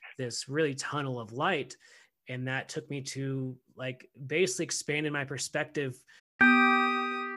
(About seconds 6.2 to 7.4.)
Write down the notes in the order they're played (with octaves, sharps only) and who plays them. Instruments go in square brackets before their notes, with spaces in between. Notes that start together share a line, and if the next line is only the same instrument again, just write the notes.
[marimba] B3 [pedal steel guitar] G4 [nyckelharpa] D#6 [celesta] G6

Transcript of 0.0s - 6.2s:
this really tunnel of light and that took me to like basically expanding my perspective